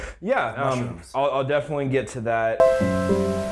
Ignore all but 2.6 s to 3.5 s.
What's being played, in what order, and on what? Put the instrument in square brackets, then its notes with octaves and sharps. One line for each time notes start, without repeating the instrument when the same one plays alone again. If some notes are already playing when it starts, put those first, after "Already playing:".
Already playing: [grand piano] C5 E5
F#2
G3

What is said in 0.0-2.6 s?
Yeah, um, I'll, I'll definitely get to that.